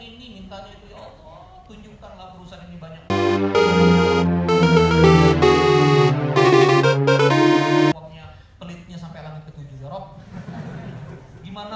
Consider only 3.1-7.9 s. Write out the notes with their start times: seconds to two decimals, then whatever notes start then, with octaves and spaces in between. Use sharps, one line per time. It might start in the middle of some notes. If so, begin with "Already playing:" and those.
Already playing: G2 G3 F4
3.54 F2 F3 G#4 A#4
4.48 E2 E3 A4
4.63 A#4
4.76 A4
4.90 A#4
4.96 D3
5.04 G4 A4
5.42 F#4 G#4
5.90 C3
6.36 C#3 F4 G4
6.45 F#4
6.52 F4 G4
6.62 F#4
6.69 F4 G4
6.83 A#4 C5
7.07 A#4 C5
7.19 A4 B4
7.30 D3 D#4 F4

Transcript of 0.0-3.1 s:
ini mintanya itu. Ya Allah tunjukkanlah perusahaan ini banyak